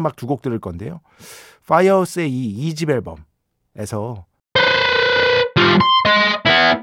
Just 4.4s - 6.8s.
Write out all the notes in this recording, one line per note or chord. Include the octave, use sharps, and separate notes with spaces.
B4 C5
G3 F4
C6
D#5 C6
B3 E4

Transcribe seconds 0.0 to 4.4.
음악 두곡 들을 건데요. 파이어하우스의 이 2집 앨범에서